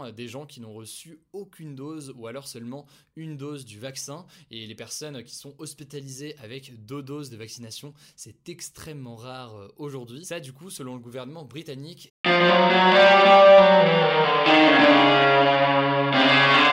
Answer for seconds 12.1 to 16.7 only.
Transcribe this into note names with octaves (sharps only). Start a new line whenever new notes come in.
F3
F3
F#3
F#3
G3
G3
F#3
E3
D#3
D3
D#3
C#3
D3
C#3
C3
C#3
D3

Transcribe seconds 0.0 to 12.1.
euh, des gens qui n'ont reçu aucune dose ou alors seulement une dose du vaccin. Et les personnes qui sont hospitalisées avec deux doses de vaccination, c'est extrêmement rare euh, aujourd'hui. Ça, du coup, selon le gouvernement britannique,